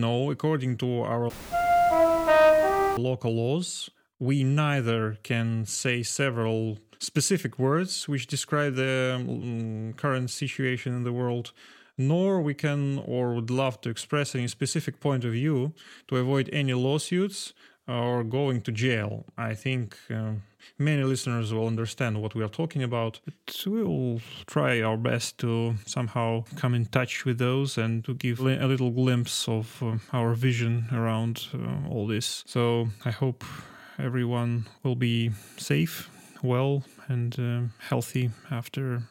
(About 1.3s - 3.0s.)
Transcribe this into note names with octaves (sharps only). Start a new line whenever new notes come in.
F5
E4
D#4
G4